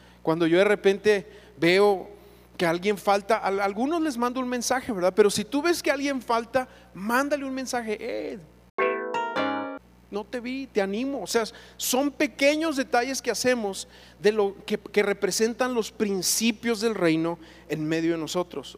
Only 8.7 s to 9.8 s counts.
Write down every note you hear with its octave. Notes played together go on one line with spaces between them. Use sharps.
A3 B3 E4 G4 B4
A#4 A#5
G#2 C#4 C5 D5 D#5